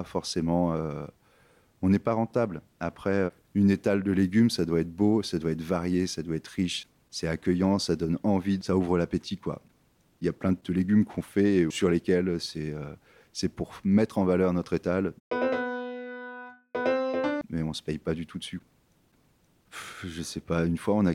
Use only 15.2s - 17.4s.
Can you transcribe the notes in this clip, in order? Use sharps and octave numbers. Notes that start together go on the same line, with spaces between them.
B3
C4
B3
B3
C4
C4
D4